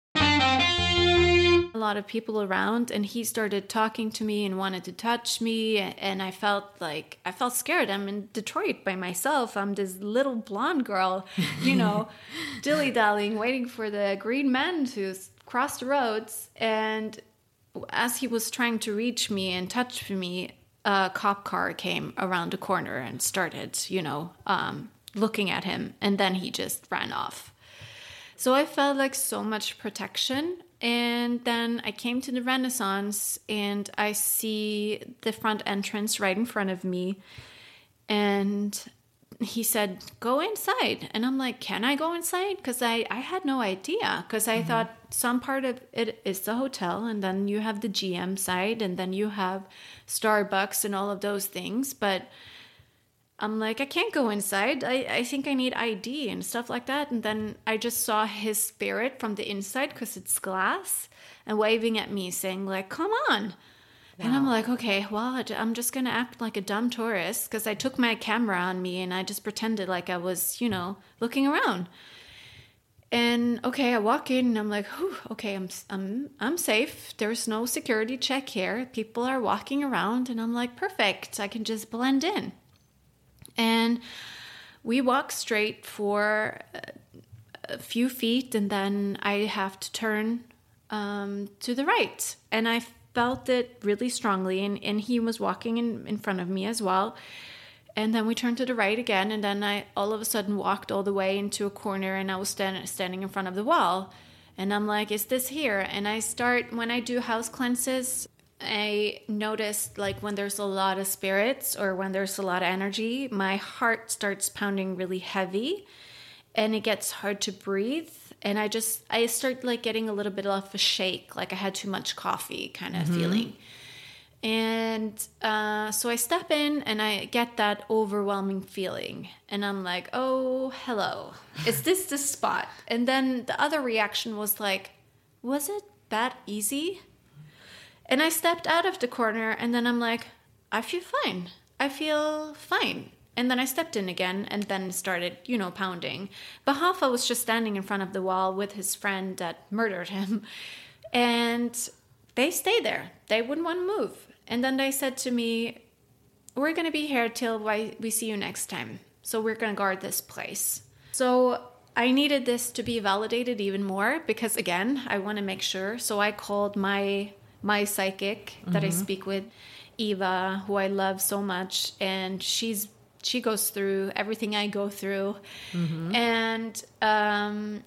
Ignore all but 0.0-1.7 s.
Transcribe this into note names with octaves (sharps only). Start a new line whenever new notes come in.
D#4
F#2 D4
C4
F4
F2
F2
E2
F2